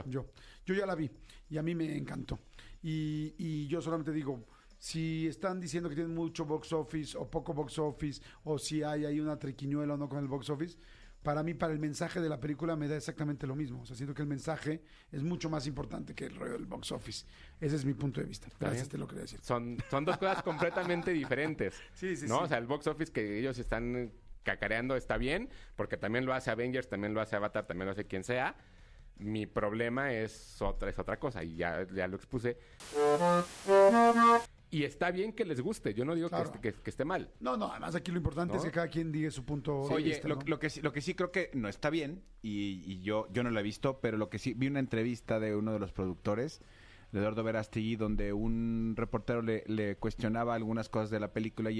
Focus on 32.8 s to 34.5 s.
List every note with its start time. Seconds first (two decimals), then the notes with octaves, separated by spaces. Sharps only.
32.93 D3
33.18 F3
33.67 G3
33.90 A#3
34.14 A#3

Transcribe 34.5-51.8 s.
Y está bien que les guste, yo no digo que Claro. que, que esté mal. No, no, además aquí lo importante ¿No? es que cada quien diga su punto de Oye, vista. lo, ¿no? lo que, sí- lo que sí creo que no está bien, y, y yo, yo no lo he visto, pero lo que sí, vi una entrevista de uno de los productores, de Eduardo Verástegui, donde un reportero le, le cuestionaba algunas cosas de la película y